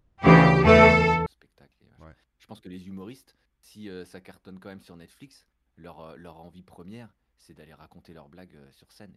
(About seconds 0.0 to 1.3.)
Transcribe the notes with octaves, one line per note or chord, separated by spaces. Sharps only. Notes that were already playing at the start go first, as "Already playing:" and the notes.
D2 C#3 E3 G4
E2 E3 A3 A4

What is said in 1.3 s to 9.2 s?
spectacle et machin. Ouais. Je pense que les humoristes, si euh, ça cartonne quand même sur Netflix, leur, euh, leur envie première, c'est d'aller raconter leurs blagues sur scène.